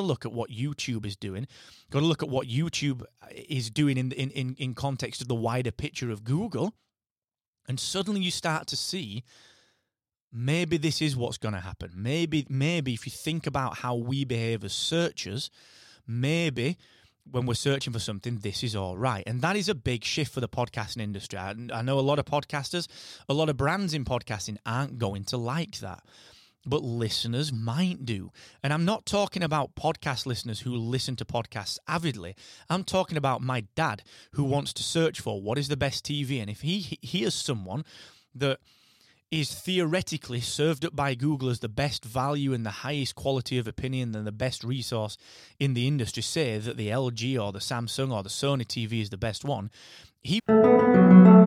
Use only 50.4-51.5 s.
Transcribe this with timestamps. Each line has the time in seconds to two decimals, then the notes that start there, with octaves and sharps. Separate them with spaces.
50.49 A3
50.64 B3
50.79 B3
50.94 F#3
51.10 F#3
51.25 A3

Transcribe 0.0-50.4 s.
look at what YouTube is doing. Got to look at what YouTube is doing in in in, in context of the wider picture of Google and suddenly you start to see maybe this is what's going to happen. Maybe, maybe if you think about how we behave as searchers, maybe when we're searching for something, this is all right. And that is a big shift for the podcasting industry. I, I know a lot of podcasters, a lot of brands in podcasting aren't going to like that but listeners might do. And I'm not talking about podcast listeners who listen to podcasts avidly. I'm talking about my dad who wants to search for what is the best TV. And if he hears someone that is theoretically served up by Google as the best value and the highest quality of opinion and the best resource in the industry, say that the LG or the Samsung or the Sony TV is the best one, he